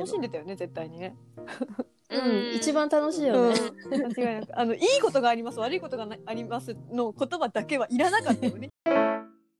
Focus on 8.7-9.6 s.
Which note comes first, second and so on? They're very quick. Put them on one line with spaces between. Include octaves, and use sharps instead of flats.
E4 C#4 A3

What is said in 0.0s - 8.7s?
楽しんでたよね絶対にねうん、一番楽しいよね。間違いなく。あのいいことがあります。悪いことがなありますの言葉だけはいらなかったよね。